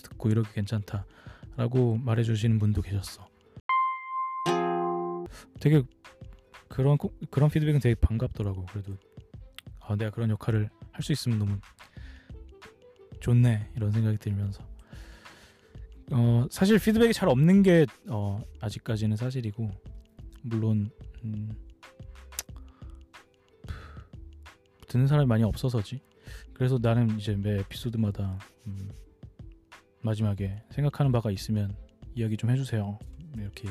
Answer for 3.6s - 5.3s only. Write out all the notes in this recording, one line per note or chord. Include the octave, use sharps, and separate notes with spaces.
C6
F3 C4 G#4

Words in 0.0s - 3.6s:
듣고 이렇게 괜찮다라고 말해주시는 분도 계셨어.